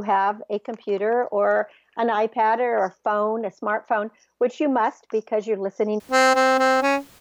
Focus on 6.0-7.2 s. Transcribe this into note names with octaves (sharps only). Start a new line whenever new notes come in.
C4
C4
C4
C#4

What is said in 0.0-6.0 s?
have a computer or an iPad or a phone, a smartphone, which you must because you're listening